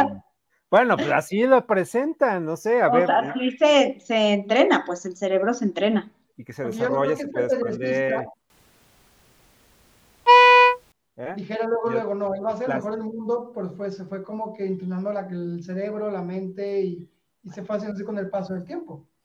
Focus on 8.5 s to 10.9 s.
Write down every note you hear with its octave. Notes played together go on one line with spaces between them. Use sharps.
B4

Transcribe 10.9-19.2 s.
¿Eh? Dijera luego, luego, no, él va a ser el mejor del mundo, pues fue, se fue como que entrenando la, el cerebro, la mente y, y se fue haciendo así con el paso del tiempo.